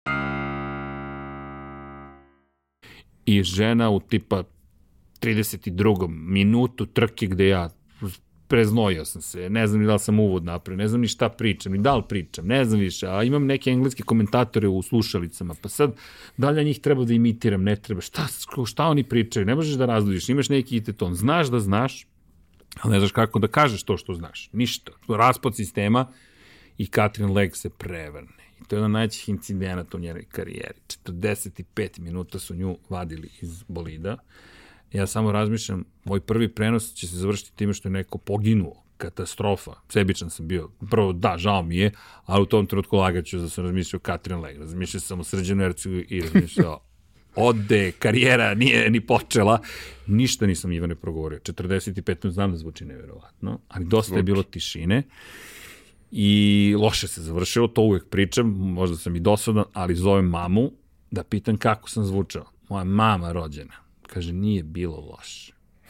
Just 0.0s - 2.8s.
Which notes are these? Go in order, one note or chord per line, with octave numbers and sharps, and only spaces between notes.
C#2 D#6 F6 C7